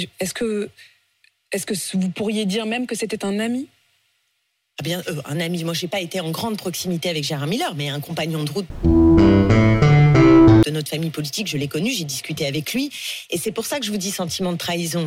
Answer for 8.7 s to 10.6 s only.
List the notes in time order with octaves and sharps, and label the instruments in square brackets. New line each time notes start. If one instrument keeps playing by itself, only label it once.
[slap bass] E2 [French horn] E4
[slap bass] G2
A2
D3
[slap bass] C3 [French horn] E4
[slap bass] A2